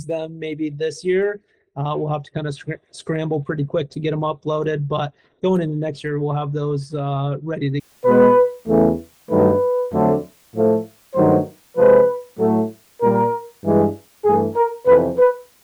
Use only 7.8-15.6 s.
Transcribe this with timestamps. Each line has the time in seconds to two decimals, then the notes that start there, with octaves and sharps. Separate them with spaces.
8.05 B2 G#3 B4
8.67 E2 C#3 E3 A3
9.28 G2 D#3 F#3 A3 B4
9.91 F2 D3 F#3 A3
10.53 A2 F3 A3
11.14 G2 D#3 F#3 A3 C5
11.77 C3 F3 G#3 B4
12.39 A2 F#3 A3
13.00 A#2 G3 A#4
13.62 G2 E3 G#3
14.24 G2 E3 A3 G#4
14.55 A#4
14.86 F2 C3 E3 B4
15.18 B4